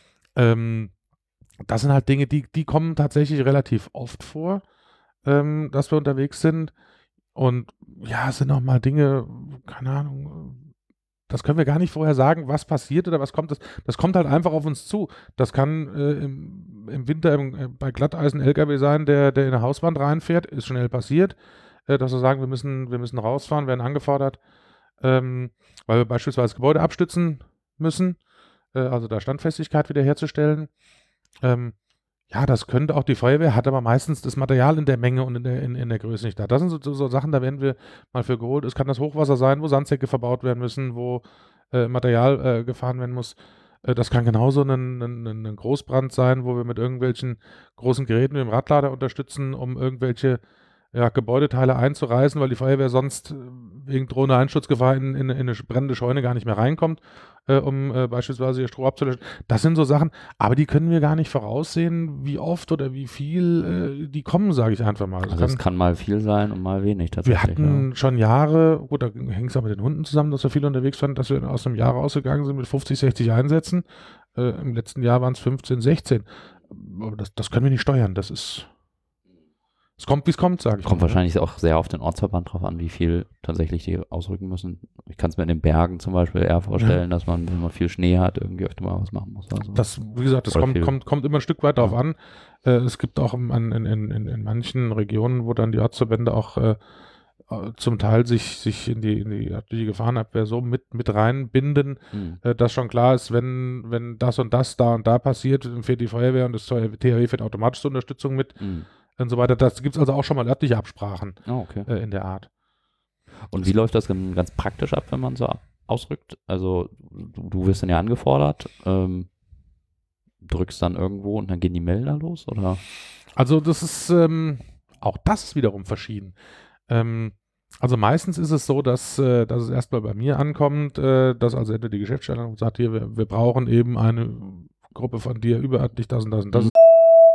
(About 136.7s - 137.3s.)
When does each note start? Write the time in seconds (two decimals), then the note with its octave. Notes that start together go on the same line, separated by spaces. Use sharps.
136.75 E5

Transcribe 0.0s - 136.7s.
Ähm, das sind halt Dinge, die, die kommen tatsächlich relativ oft vor, ähm, dass wir unterwegs sind. Und ja, es sind auch mal Dinge, keine Ahnung, das können wir gar nicht vorher sagen, was passiert oder was kommt. Das, das kommt halt einfach auf uns zu. Das kann äh, im, im Winter im, äh, bei Glatteisen LKW sein, der, der in eine Hauswand reinfährt, ist schnell passiert, äh, dass wir sagen, wir müssen, wir müssen rausfahren, werden angefordert, ähm, weil wir beispielsweise Gebäude abstützen müssen, äh, also da Standfestigkeit wiederherzustellen. Ähm, ja, das könnte auch die Feuerwehr, hat aber meistens das Material in der Menge und in der, in, in der Größe nicht da. Das sind so, so, Sachen, da werden wir mal für geholt. Es kann das Hochwasser sein, wo Sandsäcke verbaut werden müssen, wo äh, Material äh, gefahren werden muss. Äh, das kann genauso ein, ein, ein Großbrand sein, wo wir mit irgendwelchen großen Geräten dem Radlader unterstützen, um irgendwelche ja, Gebäudeteile einzureißen, weil die Feuerwehr sonst äh, wegen drohender Einschutzgefahr in, in, in eine brennende Scheune gar nicht mehr reinkommt, äh, um äh, beispielsweise ihr Stroh abzulöschen. Das sind so Sachen, aber die können wir gar nicht voraussehen, wie oft oder wie viel äh, die kommen, sage ich einfach mal. Das Also es kann mal viel sein und mal wenig wir tatsächlich. hatten schon Jahre, gut, da hängt es auch mit den Hunden zusammen, dass wir viel unterwegs waren, dass wir aus einem Jahr rausgegangen sind mit 50, 60 Einsätzen. Äh, Im letzten Jahr waren es 15, 16. Aber das, das können wir nicht steuern. Das ist. Es kommt, wie es kommt, sage ich. Kommt mal. wahrscheinlich auch sehr auf den Ortsverband drauf an, wie viel tatsächlich die ausrücken müssen. Ich kann es mir in den Bergen zum Beispiel eher vorstellen, dass man, wenn man viel Schnee hat, irgendwie öfter mal was machen muss. Also. Das, wie gesagt, das kommt, kommt, kommt immer ein Stück weit darauf an. Äh, es gibt auch in, in, in, in, manchen Regionen, wo dann die Ortsverbände auch äh, zum Teil sich, sich in die, in die örtliche Gefahrenabwehr so mit, mit reinbinden, Hm. äh, dass schon klar ist, wenn, wenn das und das da und da passiert, dann fährt die Feuerwehr und das THW fährt automatisch zur Unterstützung mit Hm. Und so weiter. Das gibt es also auch schon mal örtliche Absprachen Oh, okay. äh, in der Art. Und wie läuft das dann ganz praktisch ab, wenn man so ausrückt? Also du, du wirst dann ja angefordert, ähm, drückst dann irgendwo und dann gehen die Melder los, oder? Also das ist, ähm, auch das ist wiederum verschieden. Ähm, also meistens ist es so, dass, äh, dass es erstmal bei mir ankommt, äh, dass also entweder die Geschäftsstellung sagt, hier, wir, wir brauchen eben eine Gruppe von dir überörtlich, das und das und das Mhm.